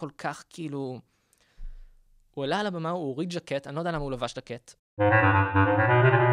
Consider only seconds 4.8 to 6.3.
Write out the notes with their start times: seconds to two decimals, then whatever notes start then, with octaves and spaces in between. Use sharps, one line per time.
4.99 G#2
5.11 A2
5.22 G2
5.33 G2
5.55 G2
5.66 G#2
5.77 A2
5.88 B2
6.02 C3
6.12 A#2
6.17 B2